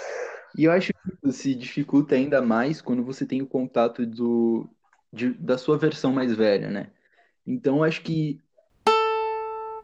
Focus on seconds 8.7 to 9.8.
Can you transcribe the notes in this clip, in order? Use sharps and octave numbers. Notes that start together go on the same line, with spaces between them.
A4